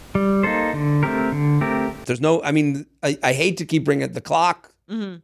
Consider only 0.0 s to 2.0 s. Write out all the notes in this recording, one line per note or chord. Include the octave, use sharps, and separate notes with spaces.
G3
A#3 D#4 A4 C5
D3
A3 C4 G4 A#4
D3
A3 C4 G4 A#4